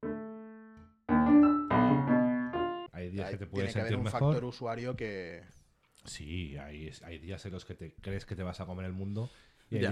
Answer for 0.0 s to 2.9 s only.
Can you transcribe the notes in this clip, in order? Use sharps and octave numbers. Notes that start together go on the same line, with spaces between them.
A3
D#2
D4
E6
B1
C#3
B2
F4